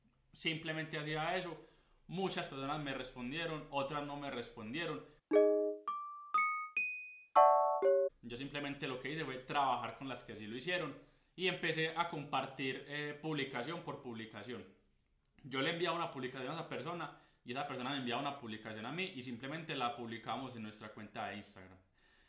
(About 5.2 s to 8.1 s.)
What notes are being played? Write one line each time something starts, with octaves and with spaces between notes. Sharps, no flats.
D#4 G#4 D#5
D6
D#6 C#7
D#7
D5 E5 F#5 A5 C#6 E6
G4 C#5